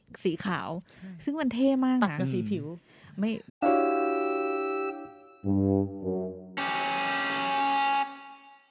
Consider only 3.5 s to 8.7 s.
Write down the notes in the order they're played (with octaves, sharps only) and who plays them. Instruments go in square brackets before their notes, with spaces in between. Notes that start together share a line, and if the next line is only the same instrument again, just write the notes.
[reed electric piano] D4 E4 C#5 [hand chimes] F#4 F5 [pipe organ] G4 E6
[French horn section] G2
F#2
[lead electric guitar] C#4 G4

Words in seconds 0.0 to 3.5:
สีขาวซึ่งมันเท่มากตัดนะกับสีผิวไม่